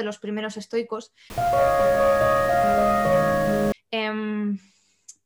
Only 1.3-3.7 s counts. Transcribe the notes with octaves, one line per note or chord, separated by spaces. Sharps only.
B2 F5
C#5
D#5
G#3 C#5
D#5
C#5
B2 D#5
F5
G#3
D#5
D#3 C#5
G#3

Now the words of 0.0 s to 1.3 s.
los primeros estoicos,